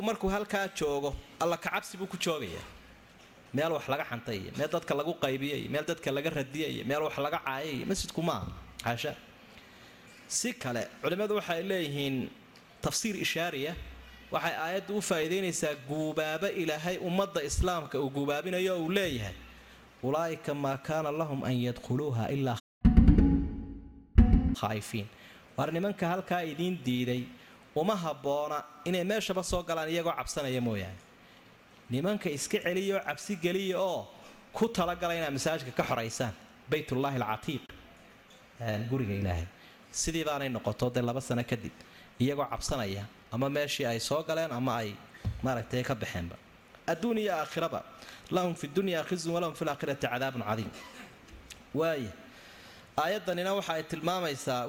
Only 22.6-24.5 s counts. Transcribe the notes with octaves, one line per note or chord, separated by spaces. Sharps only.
B3
C4
D4
C#4
B3
C4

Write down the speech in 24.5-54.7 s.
khaa'ifiin. Waar nimanka halkaa idiin diiday uma habboona inay meeshaba soo galaan iyagoo cabsanaya mooyaane. Nimanka iska celiya oo cabsi geliya oo ku talagala inaad masaajidka ka xoraysaan baytullaahi alcatiiq. Guriga ilaahay. Sidii baanay noqoto dee laba sano kadib iyagoo cabsanaya ama meeshii ay soo galeen ama ay maaragtay ka baxeenba. Adduun iyo aakhiraba lahum fi dunya khizun walahum fi laakhirati cadaabun cadiim waaya aayaddanina waxa ay tilmaamaysaa